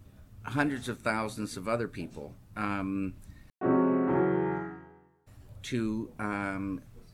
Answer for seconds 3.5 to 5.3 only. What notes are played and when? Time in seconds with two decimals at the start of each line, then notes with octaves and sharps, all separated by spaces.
3.61 C3 F3 G#3 C#4 F#4
4.08 E2 C#3 F#3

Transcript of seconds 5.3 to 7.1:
to um,